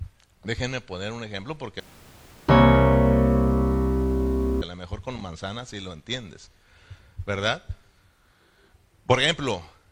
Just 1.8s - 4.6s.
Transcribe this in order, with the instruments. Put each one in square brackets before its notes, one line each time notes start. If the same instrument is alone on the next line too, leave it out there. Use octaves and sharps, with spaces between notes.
[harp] C2 A#3 C#5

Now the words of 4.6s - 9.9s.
a lo mejor con manzanas sí lo entiendes. ¿Verdad? Por ejemplo,